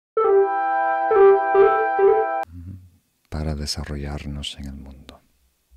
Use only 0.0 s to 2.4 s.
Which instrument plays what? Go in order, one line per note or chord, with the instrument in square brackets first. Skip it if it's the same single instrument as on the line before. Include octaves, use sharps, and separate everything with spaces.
[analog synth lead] A4
[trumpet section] E4 B4 E5 G5 [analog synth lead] G4
[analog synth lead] A4
G4
G4
A4
G4
A4